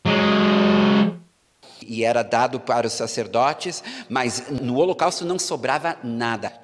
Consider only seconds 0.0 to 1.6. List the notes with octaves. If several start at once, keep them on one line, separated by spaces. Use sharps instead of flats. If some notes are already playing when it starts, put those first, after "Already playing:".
F#3 G#3